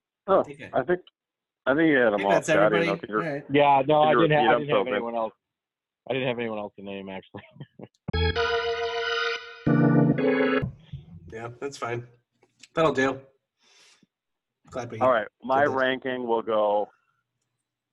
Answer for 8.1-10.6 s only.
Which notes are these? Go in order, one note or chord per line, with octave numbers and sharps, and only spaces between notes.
E2 A4 G#5 G#6
A#4 F5 B5 D#6 F#6
C#3 E3 A#3 D4
C4 G#4 A4 B4 C#5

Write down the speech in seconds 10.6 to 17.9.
Yeah, that's fine. That'll do. Glad we. All right, my ranking will go